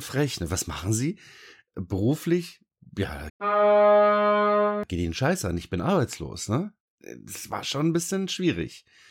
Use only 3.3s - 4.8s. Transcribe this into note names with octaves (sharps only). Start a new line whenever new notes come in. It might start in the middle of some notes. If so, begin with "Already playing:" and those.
G#3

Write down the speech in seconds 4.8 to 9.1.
geht ihnen scheiße an, ich bin arbeitslos, ne? Das war schon ein bisschen schwierig.